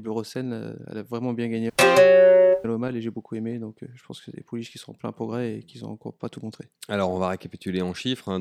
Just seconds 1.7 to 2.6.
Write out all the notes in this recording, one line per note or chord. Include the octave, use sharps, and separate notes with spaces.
F3 C4 D#4 G4
F#3